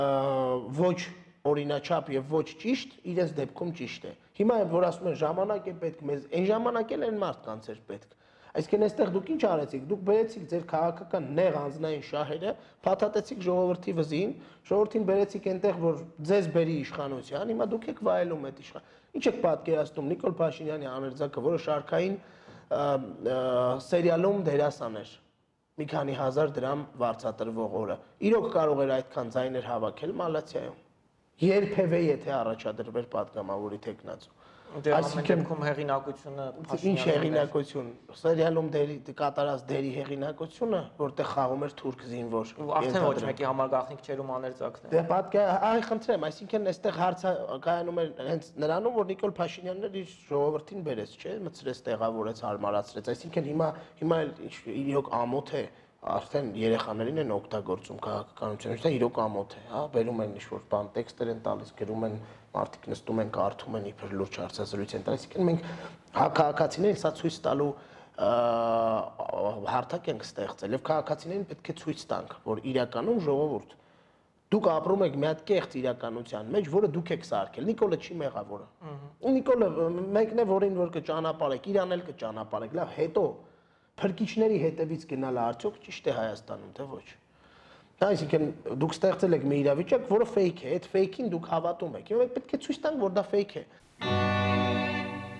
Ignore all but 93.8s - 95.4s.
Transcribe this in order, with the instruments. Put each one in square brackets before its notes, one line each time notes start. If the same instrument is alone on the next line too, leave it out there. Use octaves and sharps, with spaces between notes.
[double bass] G2 [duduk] B2 [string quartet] B3 F#4 [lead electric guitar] D4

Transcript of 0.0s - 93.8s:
ոչ օրինաչափ եւ ոչ ճիշտ, իրենց դեպքում ճիշտ է։ Հիմա որ ասում են ժամանակ է պետք մեզ, այն ժամանակ էլ այն մարդկանց էր պետք։ Այսինքն այստեղ դուք ինչ արեցիք։ Դուք բերեցիք ձեր քաղաքական նեղ անձնային շահերը, փաթաթեցիք ժողովրդի վզին, ժողովրդին բերեցիք այնտեղ, որ ձեզ բերի իշխանության, հիմա դուք եք վայելում այդ իշխան։ Ինչ եք պատկերացնում Նիկոլ Փաշինյանի աներձակը, որը շարքային սերիալում դերասան էր մի քանի հազար դրամ վարձատրվող օրը։ Իրոք կարող էր այդքան ձայներ հավաքել Մալացիայում։ Երբևէ եթե առաջադրվեր պատգամավորի տեխնացու։ Ամեն դեպքում հեղինակությունը Ինչ հեղինակություն։ Սերիալում դերի կատարած դերի հեղինակությունը, որտեղ խաղում էր թուրք զինվոր։ Արդեն ոչ մեկի համար գաղտնիք չէր ու աներձակն է։ Դե պատկա, այ խնդրեմ, այսինքն այստեղ հարցը կայանում էր հենց նրանում, որ Նիկոլ Փաշինյանն իր ժողովրդին բերեց, չէ՞, մցրեց, տեղավորեց, հարմարացրեց։ Այսինքն հիմա հիմա իրոք ամոթ է արդեն երեխաներին են օգտագործում քաղաքականությունը, դա իրոք ամոթ է, հա, բերում են ինչ-որ բան, տեքստեր են տալիս, գրում են, մարդիկ նստում են, կարդում են, իբր լուրջ հարցազրույց են տալիս։ Այսինքն մենք քաղաքացիներին սա ցույց տալու հարթակ ենք ստեղծել եւ քաղաքացիներին պետք է ցույց տանք, որ իրականում ժողովուրդ դուք ապրում եք մի հատ կեղծ իրականության մեջ, որը դուք եք սարքել։ Նիկոլը չի մեղավորը։ Նիկոլը մեկն է, որին որ կճանապարհեք, իրան էլ կճանապարհեք։ Լավ, հետո փրկիչների հետևից գնալը արդյոք ճիշտ է Հայաստանում, թե ոչ։ Այսինքն դուք ստեղծել եք մի իրավիճակ, որը fake է, այդ fake-ին դուք հավատում եք։ Եվ պետք է ցույց տանք, որ դա fake է։